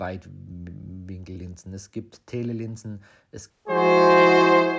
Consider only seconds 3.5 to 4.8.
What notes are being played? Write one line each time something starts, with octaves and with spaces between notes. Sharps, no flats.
F3 G#3 E4 F#4 G#4 C5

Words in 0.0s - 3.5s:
Weitwinkellinsen, es gibt Telelinsen, es